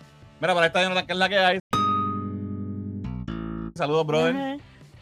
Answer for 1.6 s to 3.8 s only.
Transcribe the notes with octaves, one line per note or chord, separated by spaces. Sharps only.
G2 B2 G#3 D#6
B1
A1